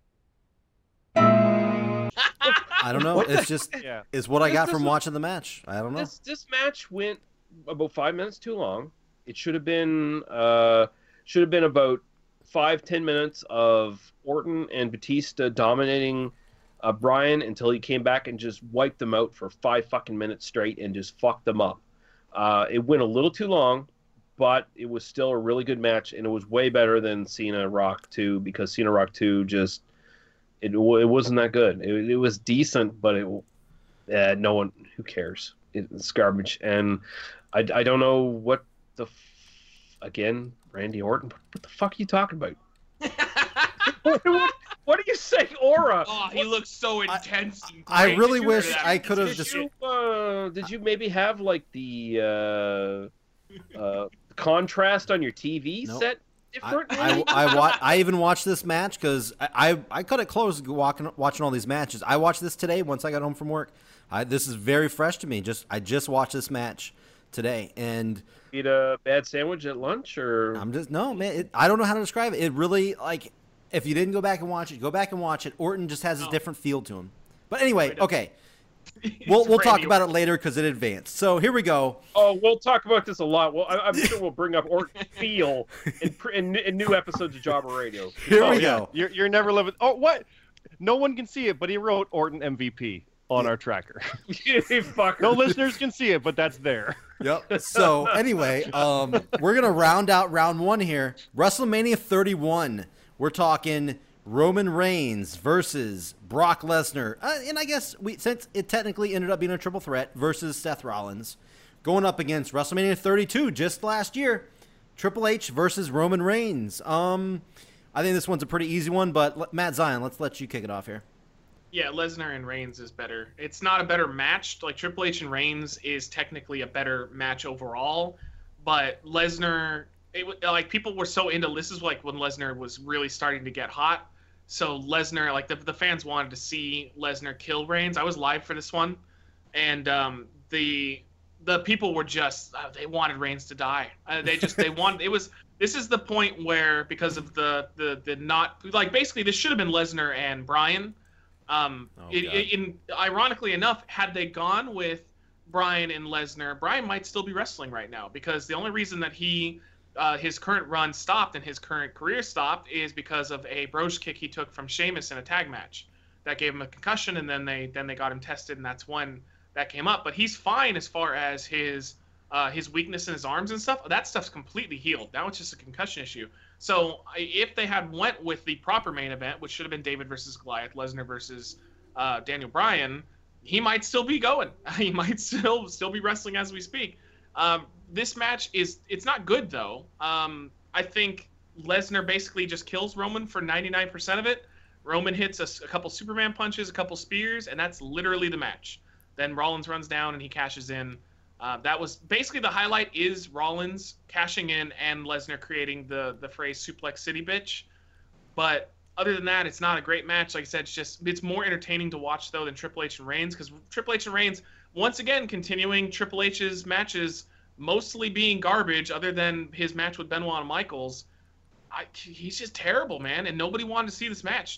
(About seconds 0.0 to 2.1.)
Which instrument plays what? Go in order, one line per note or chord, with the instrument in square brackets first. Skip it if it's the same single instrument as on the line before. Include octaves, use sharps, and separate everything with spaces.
[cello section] A#2 G#3 [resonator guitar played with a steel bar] C4 E4 E5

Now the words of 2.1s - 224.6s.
I don't know. It's just Yeah. is what I got This- from this- watching the match. I don't know. this this match went about five minutes too long. It should have been uh, should have been about five ten minutes of Orton and Batista dominating uh, Bryan until he came back and just wiped them out for five fucking minutes straight and just fucked them up. Uh, it went a little too long, but it was still a really good match and it was way better than Cena Rock Two because Cena Rock Two just it, it wasn't that good. It, it was decent, but it uh, no one who cares. It's garbage, and I, I don't know what the f- again Randy Orton. What the fuck are you talking about? what, what, what are you saying, Aura? Oh, he looks so intense. and I really Did wish? I could have just. you uh, did you maybe have like the uh, uh, contrast on your TV Nope. set I, differently? I, I, wa- I even watched this match because I, I, I cut it close walking, watching all these matches. I watched this today once I got home from work. I, this is very fresh to me. Just I just watched this match today, and Eat a bad sandwich at lunch, or I'm just no man. It, I don't know how to describe it. It really like if you didn't go back and watch it, go back and watch it. Orton just has a different feel to him. But anyway, Right okay, we'll we'll talk about it later because it advanced. So here we go. Oh, we'll talk about this a lot. Well, I, I'm sure we'll bring up Orton feel in, in, in new episodes of Jobber Radio. Here Oh, we yeah. go. You're, you're never living. Oh, what? No one can see it, but he wrote Orton MVP on our tracker. you no listeners can see it, but that's there. Yep. So anyway, um, we're gonna round out round one here. WrestleMania 31. We're talking Roman Reigns versus Brock Lesnar, uh, and I guess we since it technically ended up being a triple threat versus Seth Rollins, going up against WrestleMania 32 just last year, Triple H versus Roman Reigns. Um, I think this one's a pretty easy one, but Matt Zion, let's let you kick it off here. Yeah, Lesnar and Reigns is better. It's not a better match. Like Triple H and Reigns is technically a better match overall, but Lesnar, it, wa- like people were so into this is like when Lesnar was really starting to get hot. So Lesnar, like the, the fans wanted to see Lesnar kill Reigns. I was live for this one, and um, the the people were just uh, they wanted Reigns to die. Uh, they just they wanted it was this is the point where because of the the the not like basically this should have been Lesnar and Bryan. Um, Oh, it, it- in ironically enough, had they gone with Bryan and Lesnar, Bryan might still be wrestling right now because the only reason that he uh, his current run stopped and his current career stopped is because of a brogue kick he took from Sheamus in a tag match that gave him a concussion, and then they then they got him tested, and that's when that came up. But he's fine as far as his uh, his weakness in his arms and stuff. That stuff's completely healed. Now it's just a concussion issue. So if they had went with the proper main event, which should have been David versus Goliath, Lesnar versus uh, Daniel Bryan, he might still be going. He might still still be wrestling as we speak. Um, this match is it's not good though. Um, I think Lesnar basically just kills Roman for 99% of it. Roman hits a couple Superman punches, a couple spears, and that's literally the match. Then Rollins runs down and he cashes in. Uh, that was basically the highlight is Rollins cashing in and Lesnar creating the the phrase "suplex city bitch." But other than that, it's not a great match. Like I said, it's just it's more entertaining to watch though than Triple H and Reigns because Triple H and Reigns once again continuing Triple H's matches mostly being garbage, other than his match with Benoit and Michaels. I, he's just terrible, man, and nobody wanted to see this match.